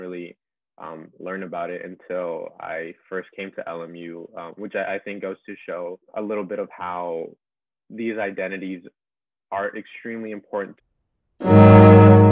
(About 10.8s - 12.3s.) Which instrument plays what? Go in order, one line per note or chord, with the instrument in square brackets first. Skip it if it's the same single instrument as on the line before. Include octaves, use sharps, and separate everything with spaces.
[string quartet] G#2 D#3 F#3